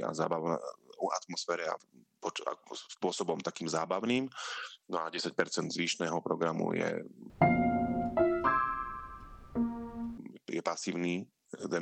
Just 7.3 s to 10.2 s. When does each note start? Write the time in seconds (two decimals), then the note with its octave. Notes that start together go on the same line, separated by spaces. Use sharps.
7.41 F#1 B1 F3 F5 C7
8.17 F4 E5
8.44 C6 D6 E6 G6 G#6
9.55 A#3